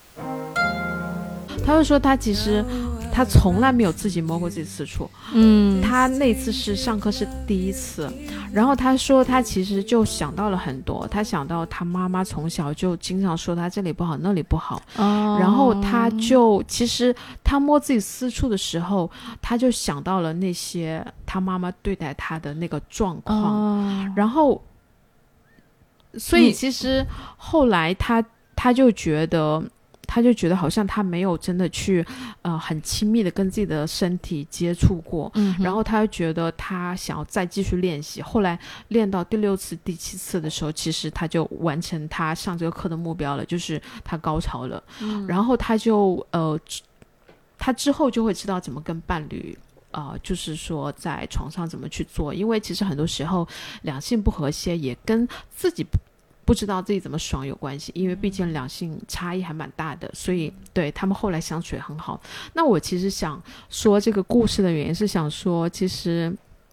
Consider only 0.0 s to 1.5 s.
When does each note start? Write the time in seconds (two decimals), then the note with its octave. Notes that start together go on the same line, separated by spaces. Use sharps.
0.17 D#3 C4
0.56 D#2 F3 G#3 F5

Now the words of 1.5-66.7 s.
他就说他其实他从来没有自己摸过自己私处，嗯，他那次是上课是第一次，然后他说他其实就想到了很多，他想到他妈妈从小就经常说他这里不好那里不好，哦，然后他就其实他摸自己私处的时候，他就想到了那些他妈妈对待他的那个状况，哦，然后，所以其实后来他他就觉得。他就觉得好像他没有真的去，呃，很亲密的跟自己的身体接触过，嗯，然后他就觉得他想要再继续练习，后来练到第六次、第七次的时候，其实他就完成他上这个课的目标了，就是他高潮了。嗯。然后他就呃，他之后就会知道怎么跟伴侣。呃，就是说在床上怎么去做，因为其实很多时候两性不和谐也跟自己不不知道自己怎么爽有关系，因为毕竟两性差异还蛮大的，所以对他们后来相处也很好。那我其实想说这个故事的原因是想说，其实。